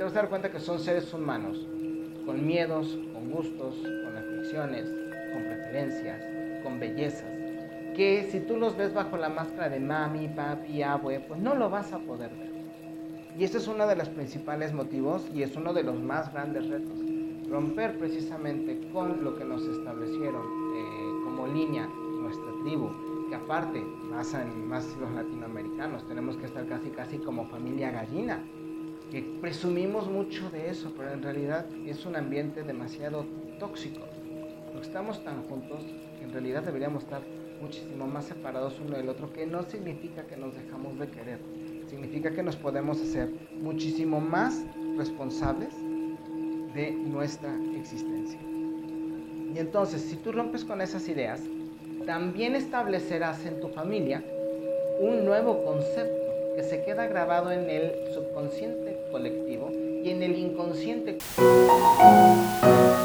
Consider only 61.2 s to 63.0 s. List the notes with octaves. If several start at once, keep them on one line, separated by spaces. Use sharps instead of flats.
B2 F#3 B4
A#5
A#5
A#2 F3 G#3 F#5
B2 F#3 D#5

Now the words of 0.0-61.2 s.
te vas a dar cuenta que son seres humanos con miedos, con gustos, con aflicciones, con preferencias, con bellezas, que si tú los ves bajo la máscara de mami, papi, abue, pues no lo vas a poder ver. Y este es uno de los principales motivos y es uno de los más grandes retos. Romper precisamente con lo que nos establecieron eh, como línea nuestra tribu, que aparte, más, en, más los latinoamericanos, tenemos que estar casi casi como familia gallina, que presumimos mucho de eso, pero en realidad es un ambiente demasiado tóxico. Porque estamos tan juntos que en realidad deberíamos estar muchísimo más separados uno del otro, que no significa que nos dejamos de querer significa que nos podemos hacer muchísimo más responsables de nuestra existencia. Y entonces, si tú rompes con esas ideas, también establecerás en tu familia un nuevo concepto que se queda grabado en el subconsciente colectivo y en el inconsciente